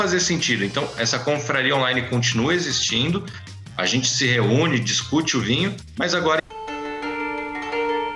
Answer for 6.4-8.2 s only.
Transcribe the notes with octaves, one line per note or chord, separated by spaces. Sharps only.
A4
D4 A4
F#4
D4 A#4
A4
D4
F#4
A4
D4 A#4
A4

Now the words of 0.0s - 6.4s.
fazer sentido. Então, essa confraria online continua existindo, a gente se reúne, discute o vinho, mas agora